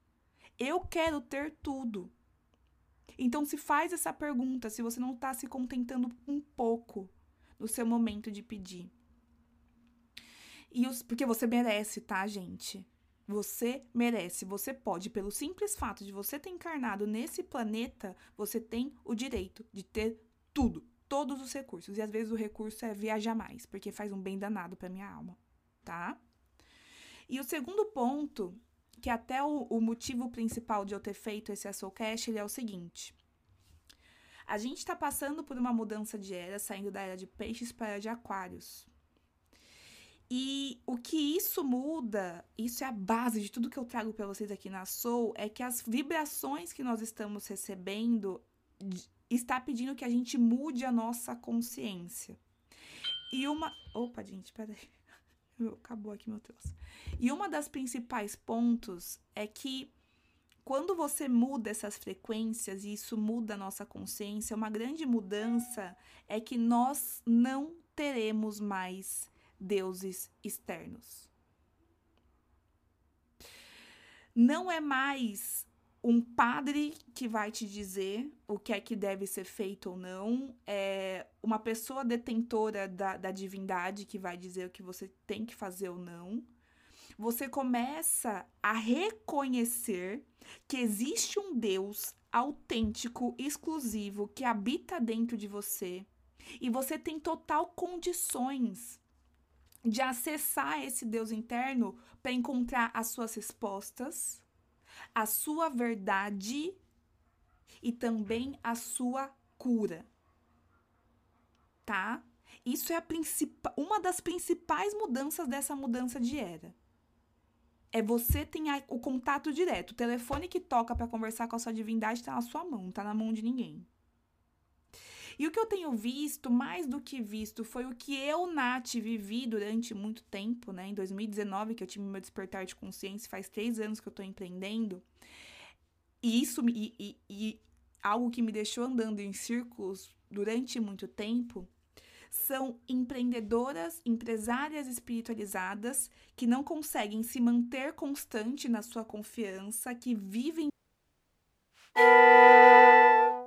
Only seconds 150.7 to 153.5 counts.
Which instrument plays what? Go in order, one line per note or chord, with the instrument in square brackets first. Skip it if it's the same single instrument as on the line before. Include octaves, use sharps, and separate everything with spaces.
[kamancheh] B3 [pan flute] A#4 [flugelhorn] A5 [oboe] B5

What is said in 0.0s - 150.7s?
Eu quero ter tudo. Então, se faz essa pergunta, se você não está se contentando um pouco no seu momento de pedir. E os, porque você merece, tá, gente? Você merece, você pode, pelo simples fato de você ter encarnado nesse planeta, você tem o direito de ter tudo, todos os recursos. E às vezes o recurso é viajar mais, porque faz um bem danado para minha alma, tá? E o segundo ponto, que até o, o motivo principal de eu ter feito esse Soulcast, ele é o seguinte. A gente está passando por uma mudança de era, saindo da era de peixes para a era de aquários. E o que isso muda, isso é a base de tudo que eu trago para vocês aqui na Soul, é que as vibrações que nós estamos recebendo está pedindo que a gente mude a nossa consciência. E uma. Opa, gente, peraí. Acabou aqui meu troço. E uma das principais pontos é que quando você muda essas frequências e isso muda a nossa consciência, uma grande mudança é que nós não teremos mais deuses externos. Não é mais um padre que vai te dizer o que é que deve ser feito ou não, é uma pessoa detentora da, da divindade que vai dizer o que você tem que fazer ou não. Você começa a reconhecer que existe um Deus autêntico, exclusivo, que habita dentro de você. E você tem total condições de acessar esse Deus interno para encontrar as suas respostas, a sua verdade e também a sua cura. Tá? Isso é a uma das principais mudanças dessa mudança de era é você tem o contato direto. O telefone que toca para conversar com a sua divindade está na sua mão, não tá na mão de ninguém. E o que eu tenho visto, mais do que visto, foi o que eu, Nath, vivi durante muito tempo, né? Em 2019, que eu tive meu despertar de consciência, faz três anos que eu tô empreendendo. E isso, e, e, e algo que me deixou andando em círculos durante muito tempo, são empreendedoras, empresárias espiritualizadas que não conseguem se manter constante na sua confiança, que vivem